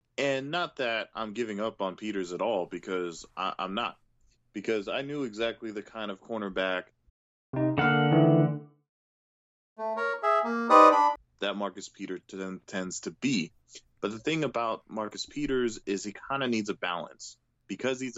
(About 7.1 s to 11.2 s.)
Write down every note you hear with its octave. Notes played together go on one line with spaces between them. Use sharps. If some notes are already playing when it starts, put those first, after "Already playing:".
C3 D#4
D3 A#3 A#4 F5 F#5
D#3 E3 A3
A3
A#4 C#5
G#4 E5
A#3
D#4 G4 B4 C5 D5 D#6
D4 B5